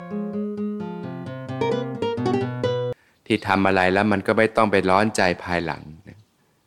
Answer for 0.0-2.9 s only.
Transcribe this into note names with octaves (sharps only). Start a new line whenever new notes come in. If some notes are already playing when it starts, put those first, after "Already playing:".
Already playing: F3 C#5
G#3
G#3
G#3
F3
C3
C3
C3
A#4
A#3 B4
A#3
A#4
B2
F#4
G4
B2
B2 B4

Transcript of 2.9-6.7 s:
ที่ทำอะไรแล้วมันก็ไม่ต้องไปร้อนใจภายหลังนะ